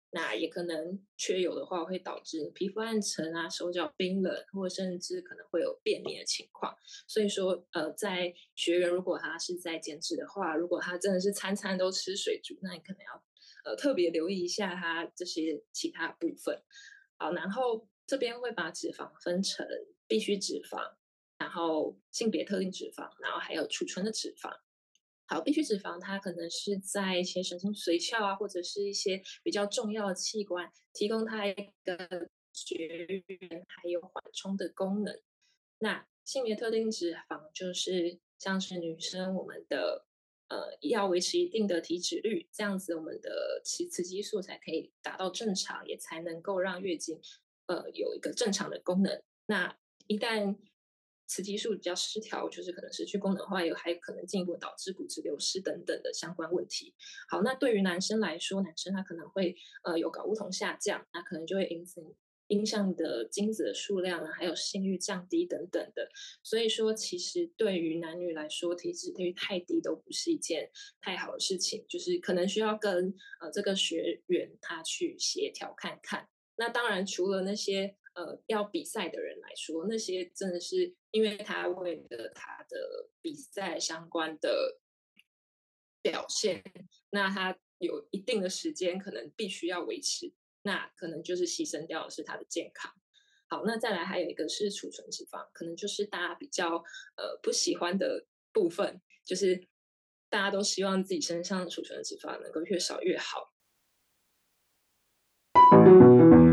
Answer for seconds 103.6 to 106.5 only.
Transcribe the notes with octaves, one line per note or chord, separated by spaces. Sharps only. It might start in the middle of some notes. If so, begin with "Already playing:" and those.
B5
A1
F#3
B2
E3
E2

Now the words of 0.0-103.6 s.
那也可能缺油的话，会导致皮肤暗沉啊、手脚冰冷，或甚至可能会有便秘的情况。所以说，呃，在学员如果他是在减脂的话，如果他真的是餐餐都吃水煮，那你可能要呃特别留意一下他这些其他部分。好，然后这边会把脂肪分成必需脂肪，然后性别特定脂肪，然后还有储存的脂肪。好，必需脂肪它可能是在一些神经髓鞘啊，或者是一些比较重要的器官，提供它一个绝缘还有缓冲的功能。那性别特定脂肪就是像是女生我们的呃要维持一定的体脂率，这样子我们的雌雌激素才可以达到正常，也才能够让月经呃有一个正常的功能。那一旦雌激素比较失调，就是可能失去功能化，有还可能进一步导致骨质流失等等的相关问题。好，那对于男生来说，男生他可能会呃有睾酮下降，那可能就会因此影响你的精子的数量啊，还有性欲降低等等的。所以说，其实对于男女来说，体脂率太低都不是一件太好的事情，就是可能需要跟呃这个学员他去协调看看。那当然，除了那些。呃，要比赛的人来说，那些真的是因为他为了他的比赛相关的表现，那他有一定的时间可能必须要维持，那可能就是牺牲掉的是他的健康。好，那再来还有一个是储存脂肪，可能就是大家比较呃不喜欢的部分，就是大家都希望自己身上储存脂肪能够越少越好。